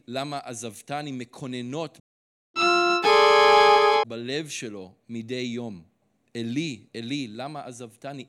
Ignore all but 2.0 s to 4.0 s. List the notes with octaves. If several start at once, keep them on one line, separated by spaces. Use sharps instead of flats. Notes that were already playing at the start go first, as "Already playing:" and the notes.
F4 E6
G#4 A4 D5 G#5 C6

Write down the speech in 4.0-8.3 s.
בלב שלו מדי יום. אלי, אלי, למה עזבתני?